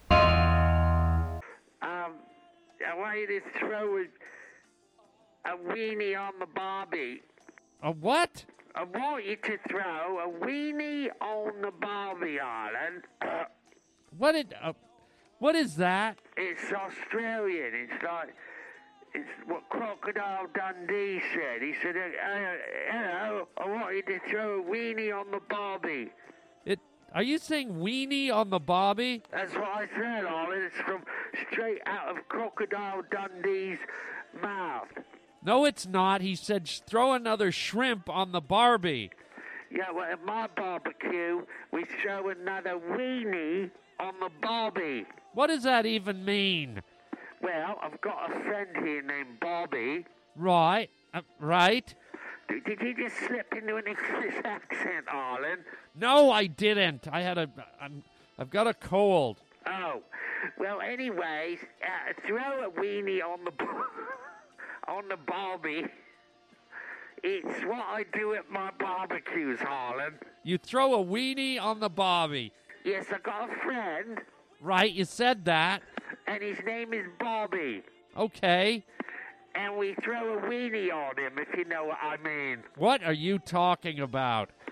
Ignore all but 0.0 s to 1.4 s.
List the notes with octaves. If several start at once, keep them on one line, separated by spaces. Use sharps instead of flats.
E2 D#5 F5 C6